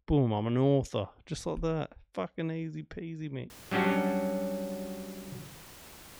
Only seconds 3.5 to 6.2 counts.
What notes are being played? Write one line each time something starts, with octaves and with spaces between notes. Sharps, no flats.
F#3 G3 C#4 D4 F#4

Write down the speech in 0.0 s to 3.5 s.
Boom, I'm an author. Just like that. Fucking easy peasy, man.